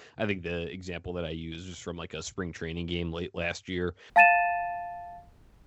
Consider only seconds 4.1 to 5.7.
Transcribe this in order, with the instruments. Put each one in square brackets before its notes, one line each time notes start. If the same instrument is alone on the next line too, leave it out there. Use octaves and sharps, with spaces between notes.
[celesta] F5 A5 A6 D#7 E7